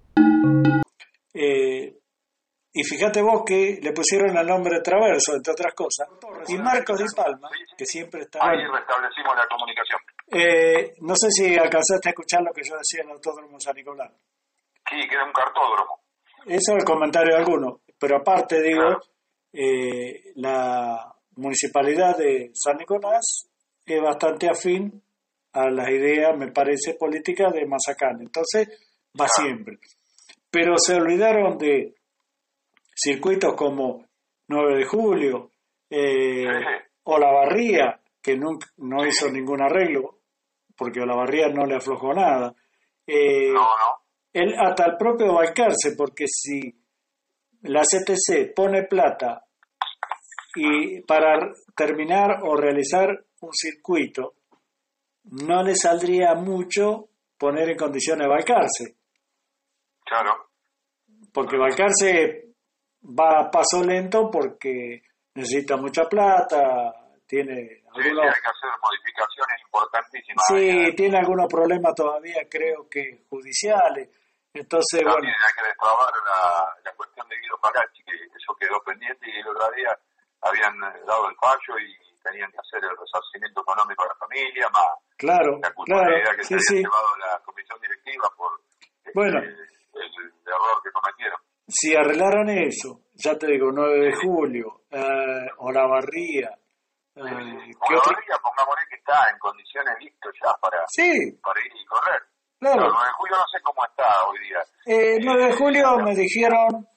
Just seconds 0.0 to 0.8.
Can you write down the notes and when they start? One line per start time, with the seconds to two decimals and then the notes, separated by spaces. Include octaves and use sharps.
0.17 A3 D#4
0.44 C#3
0.65 D#4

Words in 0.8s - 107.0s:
Eh, y fíjate vos que le pusieron el nombre Traverso, entre otras cosas. Y Marcos Di Palma, que siempre está... Ahí restablecimos la comunicación. Eh, no sé si alcanzaste a escuchar lo que yo decía en el Autódromo San Nicolás. Sí, que era un cartódromo. Eso es el comentario de alguno. Pero aparte, digo, eh, la municipalidad de San Nicolás es bastante afín a las ideas, me parece, políticas de Mazacán. Entonces, va siempre. Pero se olvidaron de circuitos como 9 de julio eh, o La Barría, que nunca, no hizo ningún arreglo, porque La Barría no le aflojó nada. Eh, no, no. El, hasta el propio Balcarce, porque si la CTC pone plata y para terminar o realizar un circuito, no le saldría mucho poner en condiciones Balcarce. Claro. Porque Balcarce va a paso lento porque necesita mucha plata, tiene algunos... hay que hacer modificaciones importantísimas. Sí, tiene algunos problemas todavía, creo que judiciales. Entonces, También hay que destrabar la, la cuestión de Guido Palacci, que eso quedó pendiente y el otro día habían dado el fallo y tenían que hacer el resarcimiento económico a la familia, más claro, la claro, que se había llevado la comisión directiva por este, bueno, el, error que cometieron. Si arreglaran eso, ya te digo, 9 de julio, eh, Olavarría, eh, Olavarría, pongámosle que está en condiciones listo ya para, sí. para ir y correr. Claro. El 9 de julio no sé cómo está hoy día. Eh, el 9 de julio me dijeron,